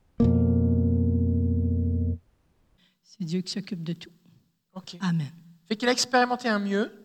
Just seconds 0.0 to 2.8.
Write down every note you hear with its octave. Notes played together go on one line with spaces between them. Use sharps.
F2 B2 A#3